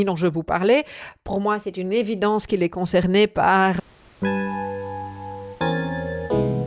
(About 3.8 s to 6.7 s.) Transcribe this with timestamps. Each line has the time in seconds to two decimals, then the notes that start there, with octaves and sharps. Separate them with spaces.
4.22 G2 B4 G#5 A5
5.61 E2 C4 C#4 A#4 G#5 A6
6.30 C2 G#2 E3 G#3 B3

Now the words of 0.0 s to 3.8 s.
dont je vous parlais, pour moi, c'est une évidence qu'il est concerné par